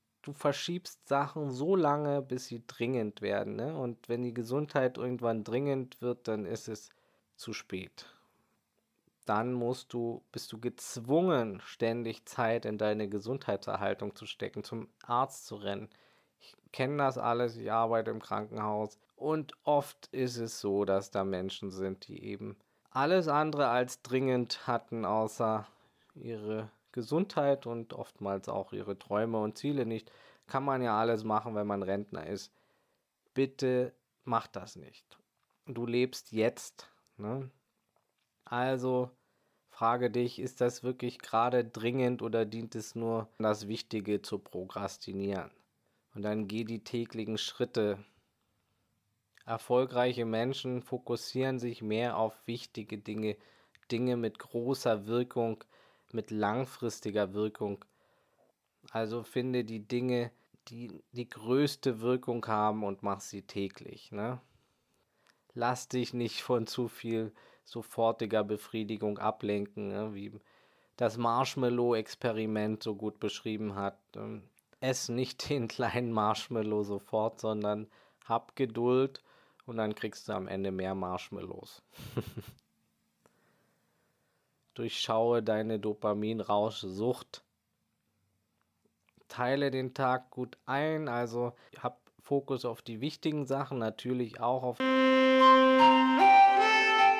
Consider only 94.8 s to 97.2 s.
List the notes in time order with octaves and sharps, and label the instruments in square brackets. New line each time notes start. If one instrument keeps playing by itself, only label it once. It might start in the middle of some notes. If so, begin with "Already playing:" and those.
Already playing: [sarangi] C4
[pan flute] C6
A#5
[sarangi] G4 [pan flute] G5
[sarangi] A4
[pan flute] G5